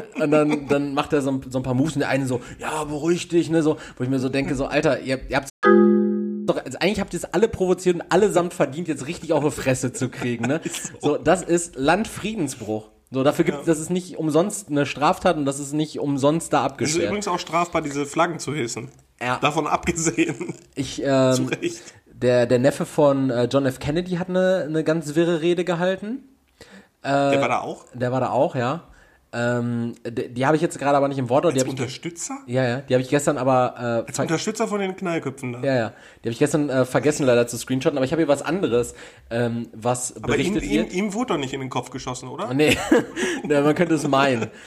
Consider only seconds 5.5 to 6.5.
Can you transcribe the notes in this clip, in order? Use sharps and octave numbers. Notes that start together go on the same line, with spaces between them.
G#3 F4 G4 B4 D#6 G#6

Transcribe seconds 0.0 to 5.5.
und dann, dann macht er so, ein- so ein paar Moves und der eine so, ja, beruhig dich, ne, so, wo ich mir so denke, so, Alter, ihr, ihr habt's